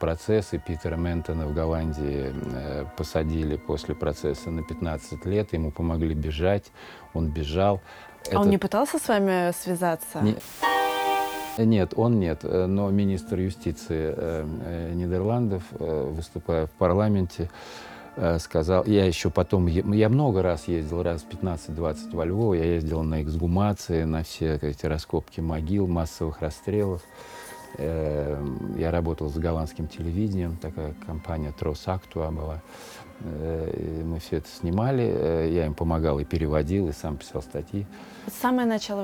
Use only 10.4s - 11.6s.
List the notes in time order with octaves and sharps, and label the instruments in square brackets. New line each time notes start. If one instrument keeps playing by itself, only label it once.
[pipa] E3 A#5 C#6 [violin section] D#4 G4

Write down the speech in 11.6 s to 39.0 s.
нет, он нет. Э, но министр юстиции э, э, Нидерландов, э, выступая в парламенте, э, сказал, я еще потом, я много раз ездил, раз 15-20 во Львов, я ездил на эксгумации, на все эти раскопки могил, массовых расстрелов. Э, я работал с голландским телевидением, такая компания Трос Актуа была. Э, мы все это снимали, э, я им помогал и переводил, и сам писал статьи. Самое начало